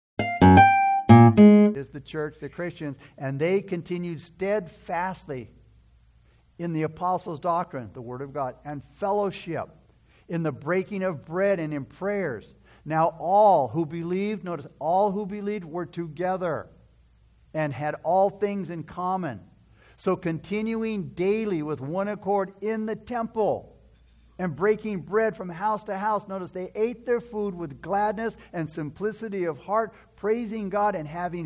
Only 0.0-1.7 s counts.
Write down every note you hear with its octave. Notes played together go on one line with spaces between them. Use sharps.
F5
F#2
G5
A#2
G#3